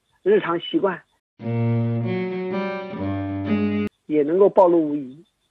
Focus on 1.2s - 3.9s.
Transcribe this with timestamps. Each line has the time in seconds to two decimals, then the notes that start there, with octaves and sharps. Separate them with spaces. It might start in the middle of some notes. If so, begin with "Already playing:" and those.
1.41 A#2
2.05 F#3
2.51 G3
2.97 G2
3.45 G#3